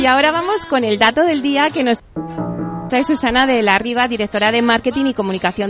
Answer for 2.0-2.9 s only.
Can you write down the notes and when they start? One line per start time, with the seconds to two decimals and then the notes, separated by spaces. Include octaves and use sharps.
2.16 E3
2.38 A#1
2.58 E3